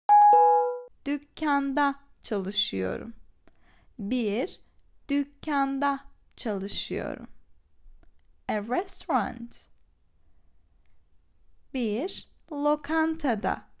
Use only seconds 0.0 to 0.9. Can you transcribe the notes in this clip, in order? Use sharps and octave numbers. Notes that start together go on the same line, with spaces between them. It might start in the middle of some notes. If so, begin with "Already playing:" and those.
G#5
G#5
B4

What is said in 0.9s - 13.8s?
dükkanda çalışıyorum. Bir dükkanda çalışıyorum. A restaurant. Bir lokantada